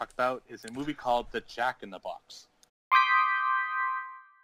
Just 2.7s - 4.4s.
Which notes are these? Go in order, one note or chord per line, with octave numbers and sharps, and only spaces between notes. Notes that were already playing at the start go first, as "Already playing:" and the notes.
C6 D6 D#6 G6 B6